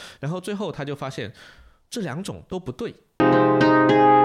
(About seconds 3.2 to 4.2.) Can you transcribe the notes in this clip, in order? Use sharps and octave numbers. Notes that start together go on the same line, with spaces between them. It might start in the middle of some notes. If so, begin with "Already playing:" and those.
Already playing: C3 F3 G#3 D#4
C4
D#4
G#4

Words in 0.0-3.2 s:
然后最后他就发现。这两种都不对，